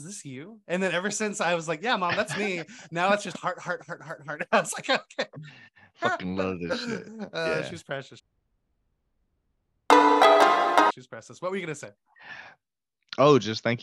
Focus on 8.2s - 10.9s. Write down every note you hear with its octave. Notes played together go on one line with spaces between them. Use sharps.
D4 A4 B4
G#4 E5 G5
G3 F4
G#3 D#4